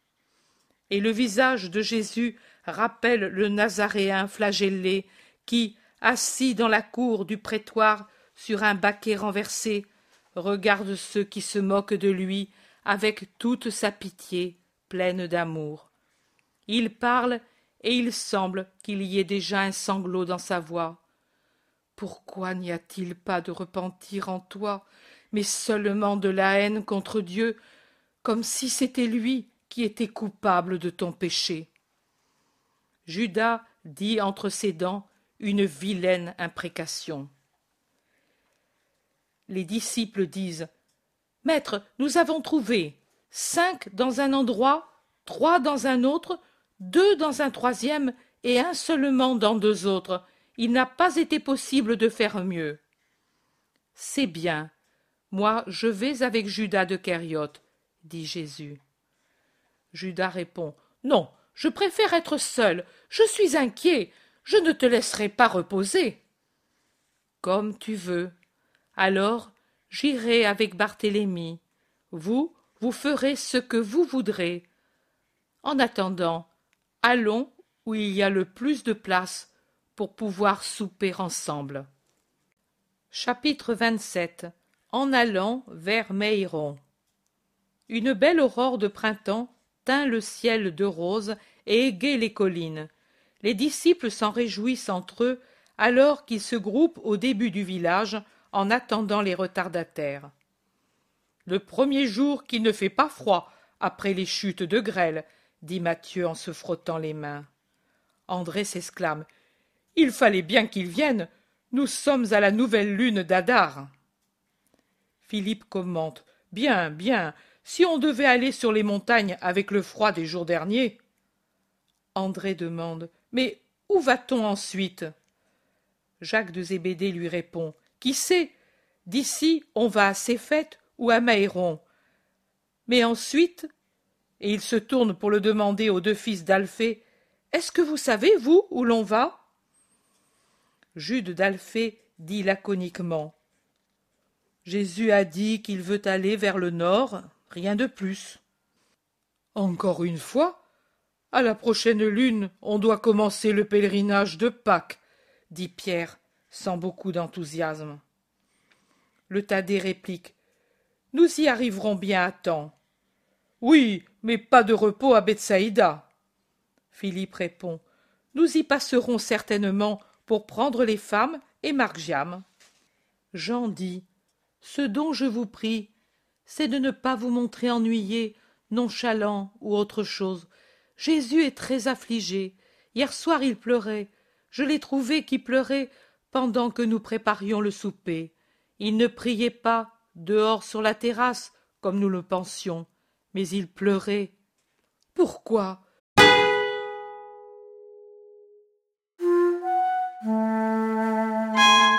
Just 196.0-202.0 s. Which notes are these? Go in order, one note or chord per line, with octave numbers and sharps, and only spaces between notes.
G#4 B4
F4
F#5
A3
G#5 C6